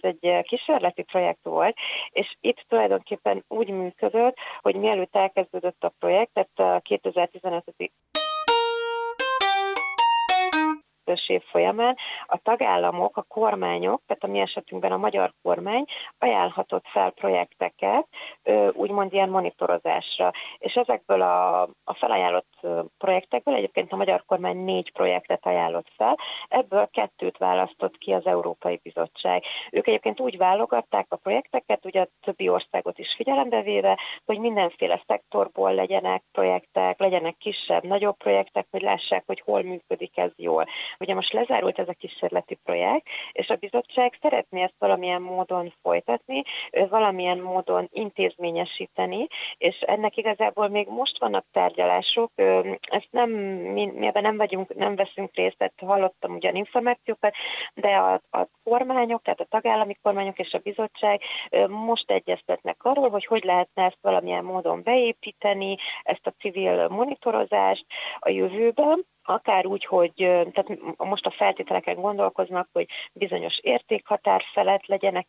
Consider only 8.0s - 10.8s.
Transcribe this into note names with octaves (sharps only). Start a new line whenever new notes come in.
D#5
A#4
C5
G4
C#6
A#5
F#4
D#4